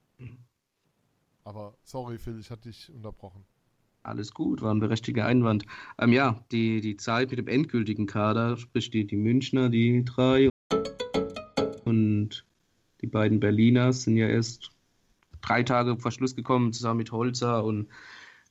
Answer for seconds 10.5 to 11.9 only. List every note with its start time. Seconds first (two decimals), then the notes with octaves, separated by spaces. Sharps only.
10.71 F#2 E3 A3 A4
10.85 C#5
11.00 B4
11.14 F#2 E3 A3 C#5
11.37 D#5
11.57 G#2 E3 A3 C#4 C#5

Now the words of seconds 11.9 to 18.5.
und die beiden Berliner sind ja erst drei Tage vor Schluss gekommen, zusammen mit Holzer und